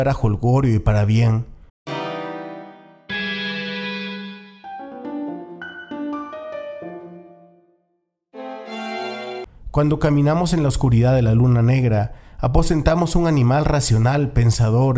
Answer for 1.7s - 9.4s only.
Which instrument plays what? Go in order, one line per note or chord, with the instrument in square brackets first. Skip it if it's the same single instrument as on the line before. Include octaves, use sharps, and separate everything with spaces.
[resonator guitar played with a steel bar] E3 G3 B3 D#4
[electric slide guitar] G3 G#4 [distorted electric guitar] B4 G#5 [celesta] G#6
[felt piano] G5
C#4
B3
D4
F3
F#6
D4
D6
D#5
D5
F3
[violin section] A3 G#4 [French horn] C4
[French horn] A3 [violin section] F#4 F5 G5
[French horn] B2